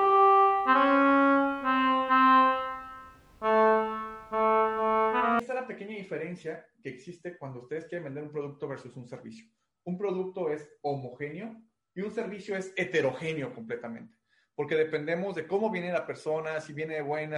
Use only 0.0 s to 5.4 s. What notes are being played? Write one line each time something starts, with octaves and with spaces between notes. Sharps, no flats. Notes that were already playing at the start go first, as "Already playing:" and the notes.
Already playing: G4
C4
C#4
C4
C4
A3
A3
A3
B3
A#3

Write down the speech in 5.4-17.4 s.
está la pequeña diferencia que existe cuando ustedes quieren vender un producto versus un servicio. un producto es homogéneo y un servicio es heterogéneo completamente. Porque dependemos de cómo viene la persona, si viene buena,